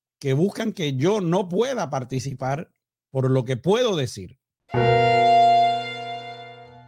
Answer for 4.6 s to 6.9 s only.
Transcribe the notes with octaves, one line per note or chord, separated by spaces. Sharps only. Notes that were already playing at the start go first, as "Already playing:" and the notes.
B2 A#4 F5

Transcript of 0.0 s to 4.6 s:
que buscan que yo no pueda participar por lo que puedo decir